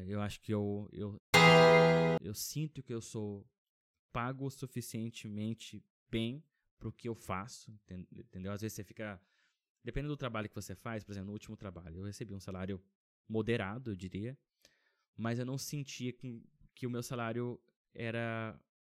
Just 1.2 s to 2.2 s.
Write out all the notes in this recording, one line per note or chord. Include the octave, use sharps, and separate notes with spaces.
E2 G4 G#4 B4 A#5 C6